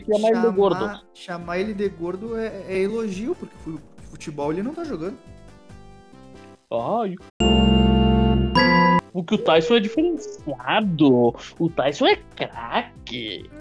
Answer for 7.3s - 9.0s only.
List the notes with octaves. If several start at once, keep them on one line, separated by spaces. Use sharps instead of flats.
C2 A3 F4 F7
F3 B3 B5 G#6 B6